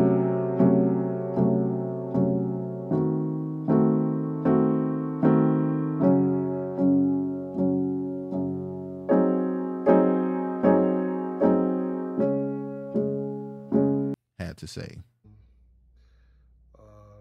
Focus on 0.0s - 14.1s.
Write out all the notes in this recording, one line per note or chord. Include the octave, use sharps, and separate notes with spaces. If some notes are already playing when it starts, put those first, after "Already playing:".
Already playing: C3 F#3 A3 C#4
C3 F#3 A3 C#4
C3 F#3 A3 C#4
C3 F#3 A3 C#4
D#3 A3 C4 F#4
D#3 A3 C4 F#4
D#3 A3 C4 F#4
D#3 A3 C4 F#4
F#2 C#3 F#3 C#4
F#2 C#3 F#3 C#4
F#2 C#3 F#3 C#4
F#2 C#3 F#3 C#4
F#3 C4 D#4 G#4 C#5
F#3 C4 D#4 G#4 C#5
F#3 C4 D#4 G#4 C#5
F#3 C4 D#4 G#4 C#5
C#3 G#3 C#4
C#3 G#3 C#4
C#3 G#3 C#4